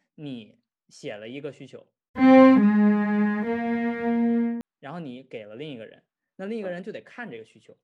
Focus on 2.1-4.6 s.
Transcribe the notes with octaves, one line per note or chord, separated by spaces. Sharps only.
C4
G#3
A#3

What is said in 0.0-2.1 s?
你写了一个需求，